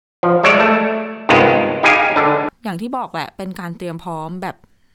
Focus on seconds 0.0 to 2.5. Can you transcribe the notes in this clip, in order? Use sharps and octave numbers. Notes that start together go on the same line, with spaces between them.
F3
G3 G#3 C#5 D5 E5
A3
G2 C3 D#3 G#3 B3 F4
D#4 G4 G#4 F5 G#5
D3 D4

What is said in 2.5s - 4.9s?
อย่างที่บอกแหละ เป็นการเตรียมพร้อมแบบ